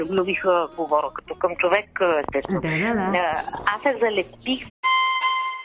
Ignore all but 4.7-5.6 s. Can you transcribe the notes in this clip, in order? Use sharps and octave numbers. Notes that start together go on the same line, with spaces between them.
C6
C6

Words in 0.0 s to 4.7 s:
влюбих, говоря като към човек, естествено. Да, да, да. Аз се залепих